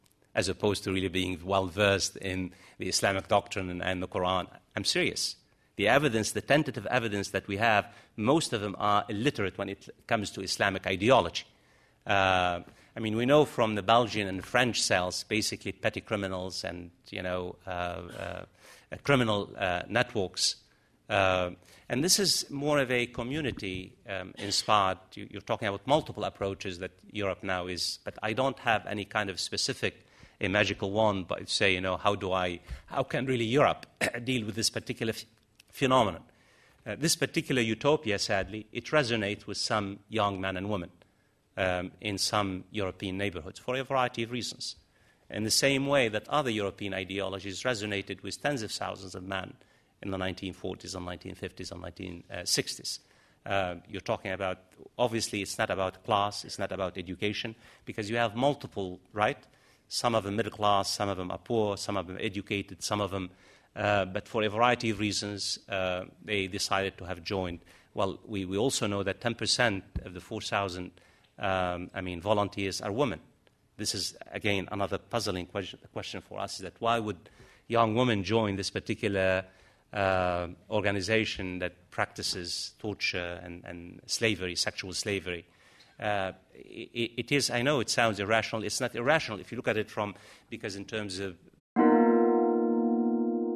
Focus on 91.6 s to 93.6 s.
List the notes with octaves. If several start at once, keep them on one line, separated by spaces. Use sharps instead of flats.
A#3 B3 D#4 F4 A#4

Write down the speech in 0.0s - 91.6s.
as opposed to really being well versed in the Islamic doctrine and, and the Quran. I'm serious. The evidence, the tentative evidence that we have, most of them are illiterate when it comes to Islamic ideology. Uh, I mean, we know from the Belgian and French cells, basically petty criminals and, you know, uh, uh, criminal uh, networks. Uh, and this is more of a community um, inspired. You, are talking about multiple approaches that Europe now is, but I don't have any kind of specific, a magical wand, but say, you know, how do I, how can really Europe deal with this particular f- phenomenon? Uh, this particular utopia, sadly, it resonates with some young men and women um, in some European neighborhoods for a variety of reasons. In the same way that other European ideologies resonated with tens of thousands of men in the 1940s and 1950s and 1960s. Uh, you're talking about, obviously, it's not about class, it's not about education, because you have multiple, right? Some of them middle class, some of them are poor, some of them educated, some of them, uh, but for a variety of reasons, uh, they decided to have joined. Well, we, we also know that 10% of the 4,000 um, I mean, volunteers are women. This is, again, another puzzling question, question for us, is that why would young women join this particular uh, organization that practices torture and, and slavery, sexual slavery? Uh, it, it is, I know it sounds irrational. It's not irrational if you look at it from, because in terms of,